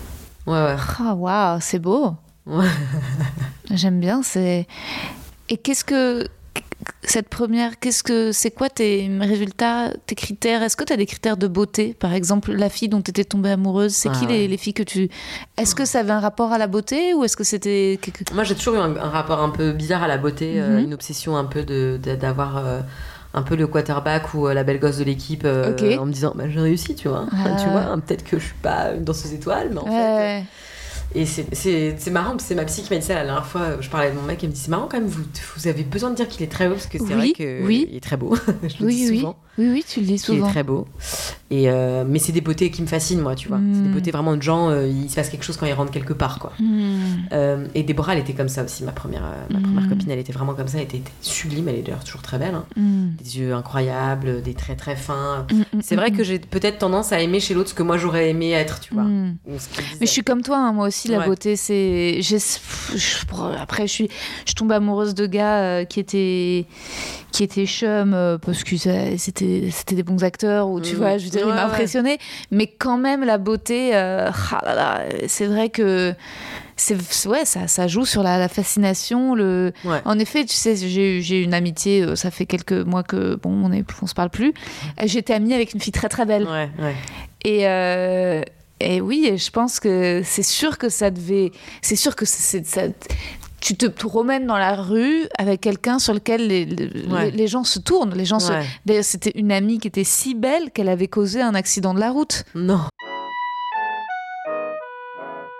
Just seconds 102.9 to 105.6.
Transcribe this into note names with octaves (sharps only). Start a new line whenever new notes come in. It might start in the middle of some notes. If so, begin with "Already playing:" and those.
A2 F#3 C#4 B5
A2 G#3 B3 A5
F#5
D#3 G#3 B3 D#5
B4
F#2 C#3 E3 B3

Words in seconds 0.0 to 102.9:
Ouais, ouais. Ah waouh, c'est beau. Ouais. J'aime bien. C'est. Et qu'est-ce que cette première, qu'est-ce que c'est quoi tes résultats, tes critères? Est-ce que tu as des critères de beauté? Par exemple, la fille dont tu étais tombée amoureuse, c'est Ah qui les, ouais. les filles que tu. Est-ce que ça avait un rapport à la beauté ou est-ce que c'était. quelque- Moi, j'ai toujours eu un, un rapport un peu bizarre à la beauté, euh, Mhm. une obsession un peu de de- d'avoir euh, un peu le quarterback ou euh, la belle gosse de l'équipe euh, en me disant bah, j'ai réussi, tu vois. Ah. Tu vois, hein, peut-être que je suis pas une danseuse étoile, mais en fait. Ouais. Et c'est- marrant, parce que c'est ma psy qui m'a dit ça la dernière fois. Je parlais de mon mec, elle me dit c'est marrant quand même, vous, vous avez besoin de dire qu'il est très beau, parce que c'est Oui, vrai qu'il oui. est très beau. je le Oui, dis oui. souvent. Oui, oui, tu le dis Qu'il est souvent. très beau. Et euh, mais c'est des beautés qui me fascinent, moi, tu vois. C'est des Mm. beautés vraiment de gens, euh, il se passe quelque chose quand ils rentrent quelque part, quoi. Hmm. Euh, et Déborah, elle était comme ça aussi, ma première, euh, ma Mm. première copine, elle était vraiment comme ça, elle était, était sublime, elle est d'ailleurs toujours très belle. hein. Hmm. Des yeux incroyables, des traits très fins. C'est vrai que j'ai peut-être tendance à aimer chez l'autre ce que moi j'aurais aimé être, tu vois. Ou ce. Mais je suis comme toi, hein, moi aussi, la Ouais. beauté, c'est. Après, je suis, je tombe amoureuse de gars euh, qui étaient, qui étaient chum euh, parce que c'était, c'était des bons acteurs ou tu Mm. vois, je veux dire, Ouais, ils ouais. m'impressionnaient. Mais quand même, la beauté, euh, ah c'est vrai que. C'est, ouais, ça, ça joue sur la, la fascination. Le... Ouais. En effet, tu sais, j'ai, une amitié, euh, ça fait quelques mois que, bon, on, est, on se parle plus. Euh, J'étais amie avec une fille très très belle. Ouais, ouais. Et, euh, et oui, je pense que c'est sûr que ça devait. C'est sûr que ça- tu te promènes dans la rue avec quelqu'un sur lequel les, les, Ouais. les gens se tournent. Les gens se-. D'ailleurs, c'était une amie qui était si belle qu'elle avait causé un accident de la route. Non.